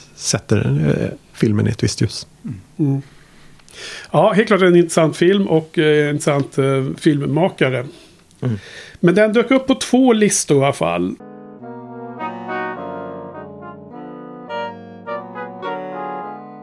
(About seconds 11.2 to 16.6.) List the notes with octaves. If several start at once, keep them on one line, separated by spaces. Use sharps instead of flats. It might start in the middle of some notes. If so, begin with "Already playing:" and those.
Already playing: D3 G#3 B3
B2 A#3
A#2 F#3 B3 D#4
D#4 F#4
F#2 D3 F3 A#3
F#2 D3 G#3 D#4 F#4
F4 G#4
D3 F3 B3
G#2 F#3 A#3 A#4 D5
A#2 F#3 B3 A#4 D5
G#4 B4
D3 F#3 B3 F#4 A#4
F4 G#4
D3 G#3 B3